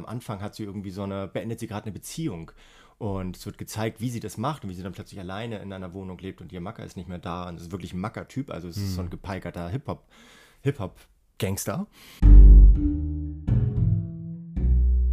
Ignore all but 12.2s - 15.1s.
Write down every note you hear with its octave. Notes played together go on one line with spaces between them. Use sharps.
G1 C2
D#2 D4
G#2 B2
E3
B1